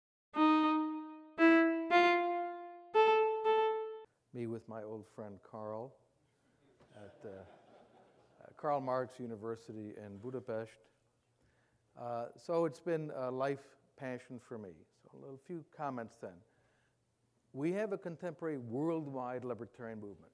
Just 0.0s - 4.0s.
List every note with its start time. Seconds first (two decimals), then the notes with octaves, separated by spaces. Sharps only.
0.36 D#4
1.38 E4
1.91 F4
2.94 A4
3.45 A4